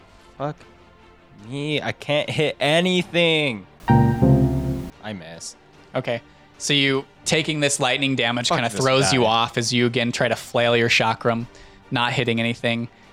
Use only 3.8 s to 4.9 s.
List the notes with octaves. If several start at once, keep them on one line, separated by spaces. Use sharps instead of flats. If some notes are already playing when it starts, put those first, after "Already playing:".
C#2 A#2 G5 A#5
C#2 C3 F3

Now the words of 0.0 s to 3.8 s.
Fuck me. I can't hit anything.